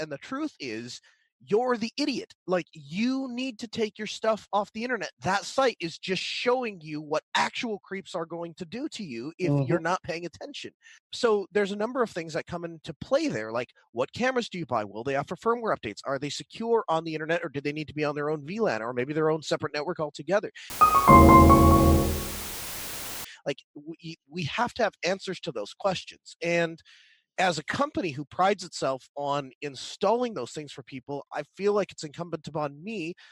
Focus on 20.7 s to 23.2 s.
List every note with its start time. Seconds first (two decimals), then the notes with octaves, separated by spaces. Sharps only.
20.81 D#6
20.95 C#6
21.08 E1 D#2 C#3 E3 C6
21.29 C6
21.50 C#6
21.71 C#6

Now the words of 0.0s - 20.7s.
And the truth is, you're the idiot. Like you need to take your stuff off the internet. That site is just showing you what actual creeps are going to do to you if mm-hmm. you're not paying attention. So there's a number of things that come into play there. Like what cameras do you buy? Will they offer firmware updates? Are they secure on the internet or do they need to be on their own VLAN or maybe their own separate network altogether?